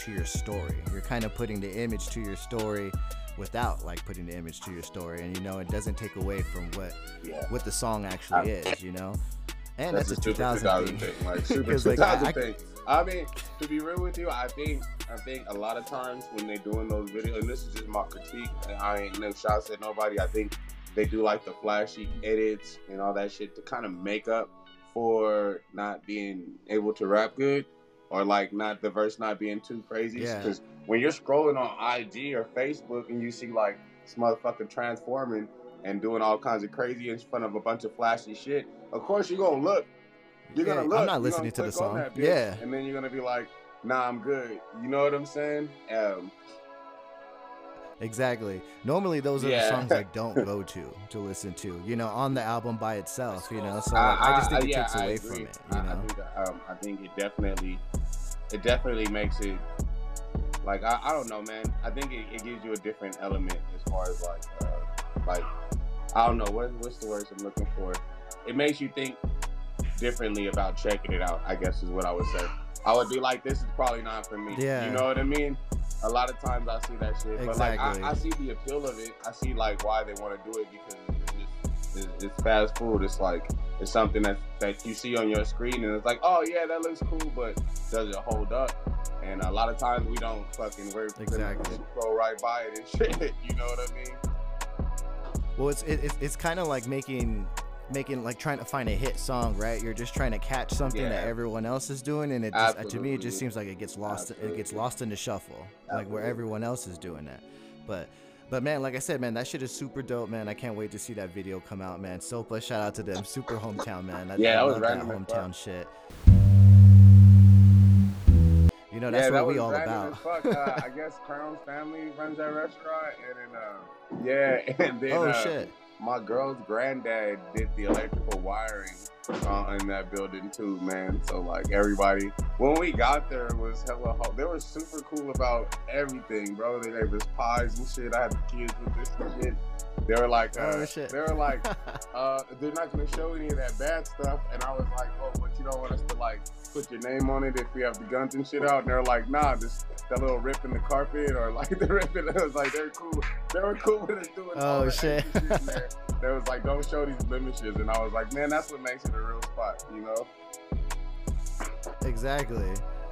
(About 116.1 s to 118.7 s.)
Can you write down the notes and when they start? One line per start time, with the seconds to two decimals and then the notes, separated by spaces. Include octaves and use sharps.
116.27 G2
118.27 E2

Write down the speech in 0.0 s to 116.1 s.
to your story. You're kind of putting the image to your story without like putting the image to your story, and you know it doesn't take away from what yeah. what the song actually is. You know. And that's, a super 2000, thing. like super 'Cause, like, 2000 I- thing. I mean, to be real with you, I think I think a lot of times when they're doing those videos, and this is just my critique, and I ain't no shots at nobody. I think they do like the flashy edits and all that shit to kind of make up for not being able to rap good, or like not the verse not being too crazy. Yeah. When you're scrolling on IG or Facebook and you see like this motherfucker transforming and doing all kinds of crazy in front of a bunch of flashy shit, of course you're gonna look. You're Yeah, gonna look. I'm not listening gonna the song. bitch, Yeah. and then you're gonna be like, "Nah, I'm good." You know what I'm saying? Um, Exactly. Normally, those are Yeah. the songs I don't go to to listen to. You know, on the album by itself. You know, so I, like, I just think it yeah, takes I away agree. from it. I, You I know. think, um, I think it definitely, it definitely makes it like I, I don't know, man. I think it, it gives you a different element as far as like, uh, like I don't know what what's the words I'm looking for. It makes you think differently about checking it out. I guess is what I would say. I would be like, this is probably not for me. Yeah. You know what I mean? A lot of times I see that shit, but like Exactly. I, I see the appeal of it. I see like why they want to do it because it's, just, it's fast food. It's like it's something that that you see on your screen and it's like, oh yeah, that looks cool, but does it hold up? And a lot of times we don't fucking we're Exactly. scroll right by it and shit. You know what I mean? Well, it's it, it's, it's kind of like making making like trying to find a hit song, right? You're just trying to catch something Yeah. that everyone else is doing, and it just, uh, to me it just seems like it gets lost. It gets lost in the shuffle, like where everyone else is doing that. But but man, like I said, man, that shit is super dope, man. I can't wait to see that video come out, man. Sopa, shout out to them, super hometown, man. I, Yeah, I that was random hometown shit.